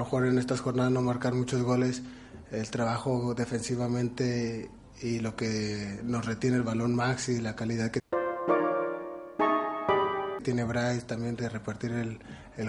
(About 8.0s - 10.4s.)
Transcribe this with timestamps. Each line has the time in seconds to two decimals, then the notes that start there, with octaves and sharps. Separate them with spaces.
8.13 F4 C5 D5
8.48 D#4 F4 A#4 C#5 D5 D6
9.39 D#4 G#4 E5 A5 A#5 C#6
9.89 G4 G#4 D5 D#5 B5 D6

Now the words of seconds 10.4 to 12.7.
tiene Bryce también de repartir el,